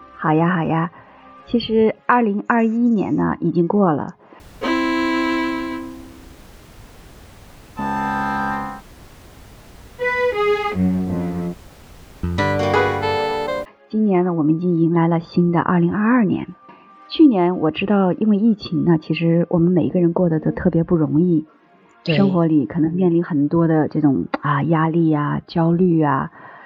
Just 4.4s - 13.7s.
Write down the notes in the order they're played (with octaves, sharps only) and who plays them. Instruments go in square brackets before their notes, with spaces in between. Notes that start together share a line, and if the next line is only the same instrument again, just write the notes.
[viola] C4 E4
[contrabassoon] C#2 [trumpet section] B3 C4 [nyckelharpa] A5
[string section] B4
G#4
F#2
F2
[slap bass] F2
[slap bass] G2 [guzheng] D3 [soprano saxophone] B5
[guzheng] G3 A#3 [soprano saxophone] F#4
[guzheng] G3 [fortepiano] G#4 B4
[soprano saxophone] A4
C5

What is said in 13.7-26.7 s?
今年呢我们已经迎来了新的二零二二年。去年我知道，因为疫情呢，其实我们每一个人过得都特别不容易。生活里可能面临很多的这种啊压力啊、焦虑啊，